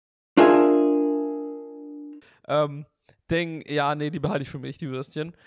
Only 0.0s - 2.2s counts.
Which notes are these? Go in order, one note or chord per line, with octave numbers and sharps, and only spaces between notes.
D4 F4 G#4 A#4 E5 G#5